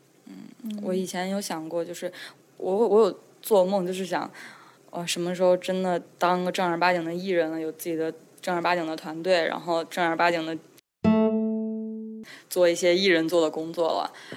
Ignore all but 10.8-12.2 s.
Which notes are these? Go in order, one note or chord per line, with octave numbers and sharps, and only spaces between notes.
A3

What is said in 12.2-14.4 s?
做一些艺人做的工作了。